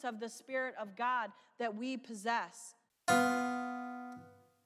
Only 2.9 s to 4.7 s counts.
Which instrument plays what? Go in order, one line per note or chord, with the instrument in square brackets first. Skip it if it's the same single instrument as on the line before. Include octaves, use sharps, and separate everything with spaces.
[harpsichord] B3 F4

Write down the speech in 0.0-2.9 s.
of the Spirit of God that we possess,